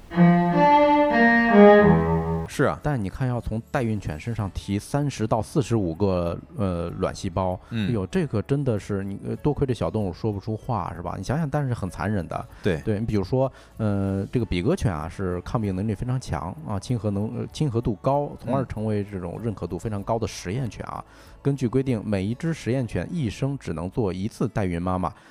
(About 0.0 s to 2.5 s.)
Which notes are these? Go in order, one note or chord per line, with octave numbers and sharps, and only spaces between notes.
F3
D4
A#3
G#3
E2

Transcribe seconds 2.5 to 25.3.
是啊，但你看，要从代孕犬身上提三十到四十五个呃卵细胞，嗯哎呦，这个真的是你呃多亏这小动物说不出话是吧？你想想，但是很残忍的。对，对你比如说，呃，这个比格犬啊是抗病能力非常强啊，亲和能呃亲和度高，从而嗯成为这种认可度非常高的实验犬啊。根据规定，每一只实验犬一生只能做一次代孕妈妈。